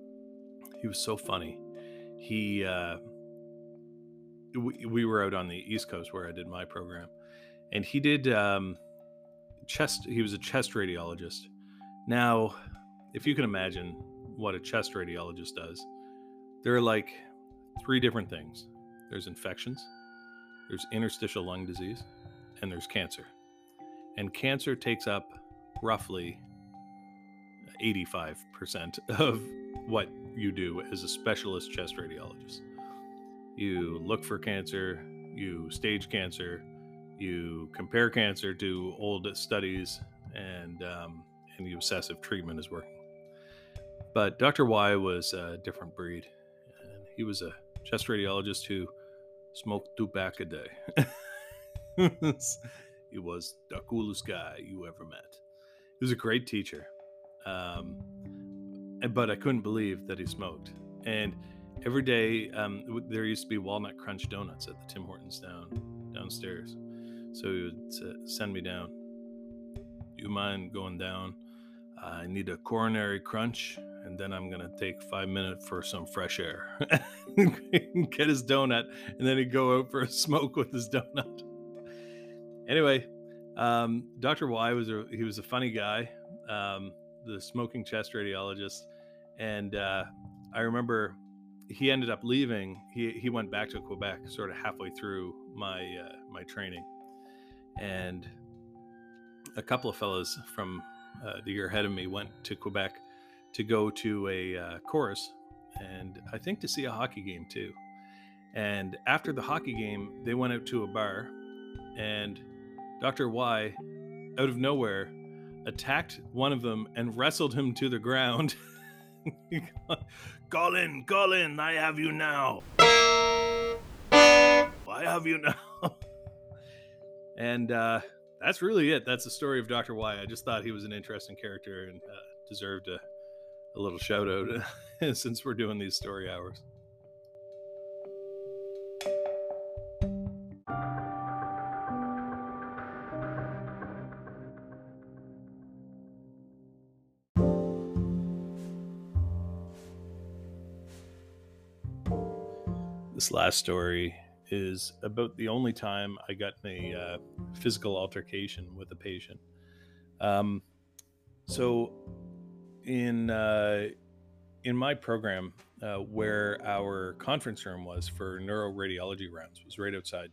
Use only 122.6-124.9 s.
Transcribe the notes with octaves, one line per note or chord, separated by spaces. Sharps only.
A#3 E5
B3 D4